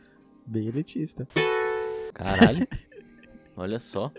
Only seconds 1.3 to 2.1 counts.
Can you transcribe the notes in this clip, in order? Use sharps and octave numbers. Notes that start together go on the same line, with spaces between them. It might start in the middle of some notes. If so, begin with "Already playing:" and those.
F#4 A4 B4 G#5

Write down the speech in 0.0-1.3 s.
Bem elitista.